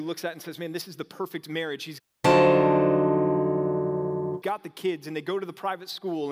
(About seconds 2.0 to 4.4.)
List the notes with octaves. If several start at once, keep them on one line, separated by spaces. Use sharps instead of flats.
F2 D3 F#3 D#4 C5 A5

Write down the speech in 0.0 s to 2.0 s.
looks at and says, man, this is the perfect marriage. He's